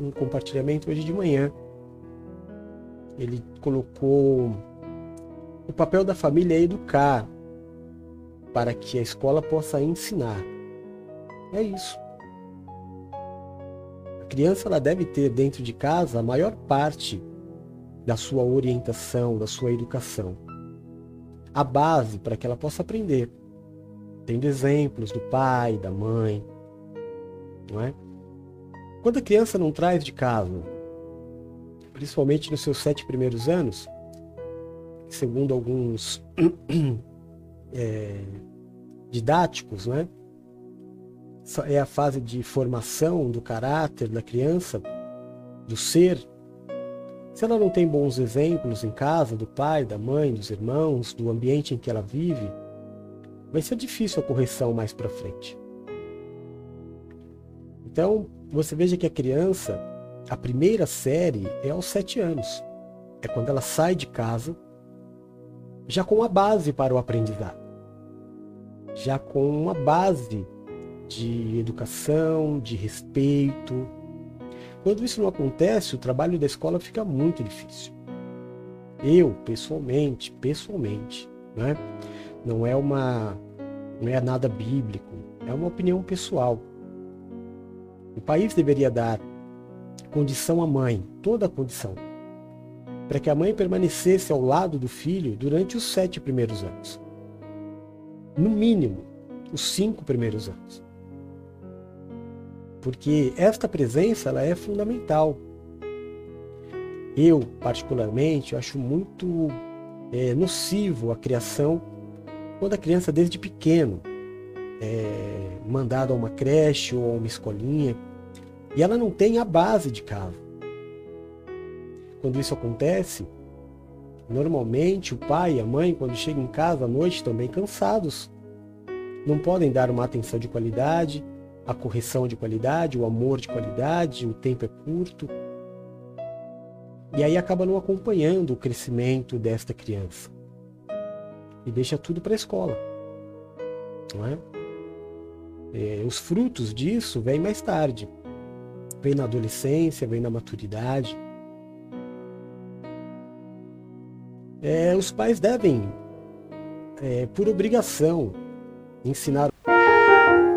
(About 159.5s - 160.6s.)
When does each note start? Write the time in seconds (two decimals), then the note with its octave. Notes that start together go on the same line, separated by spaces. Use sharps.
159.67 F4 A#4 F5
159.87 G#4 G#5
160.08 G4 G5
160.27 F4 F5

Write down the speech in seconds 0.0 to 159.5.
um compartilhamento hoje de manhã. Ele colocou o papel da família é educar para que a escola possa ensinar. É isso. A criança ela deve ter dentro de casa a maior parte da sua orientação, da sua educação. A base para que ela possa aprender. Tendo exemplos do pai, da mãe. Não é? Quando a criança não traz de casa, principalmente nos seus sete primeiros anos, segundo alguns é, didáticos, né? é a fase de formação do caráter da criança, do ser. Se ela não tem bons exemplos em casa, do pai, da mãe, dos irmãos, do ambiente em que ela vive, vai ser difícil a correção mais para frente. Então, você veja que a criança, a primeira série é aos sete anos. É quando ela sai de casa já com a base para o aprendizado, já com uma base de educação, de respeito. Quando isso não acontece, o trabalho da escola fica muito difícil. Eu, pessoalmente, pessoalmente, né? não é uma não é nada bíblico, é uma opinião pessoal. O país deveria dar condição à mãe, toda a condição, para que a mãe permanecesse ao lado do filho durante os sete primeiros anos. No mínimo, os cinco primeiros anos. Porque esta presença ela é fundamental. Eu, particularmente, acho muito é, nocivo a criação quando a criança, desde pequeno, é mandada a uma creche ou a uma escolinha e ela não tem a base de casa quando isso acontece, normalmente o pai e a mãe, quando chegam em casa à noite, também cansados. Não podem dar uma atenção de qualidade, a correção de qualidade, o amor de qualidade, o tempo é curto. E aí acaba não acompanhando o crescimento desta criança. E deixa tudo para a escola. Não é? é? os frutos disso vêm mais tarde. Vem na adolescência, vem na maturidade. É, os pais devem, é, por obrigação, ensinar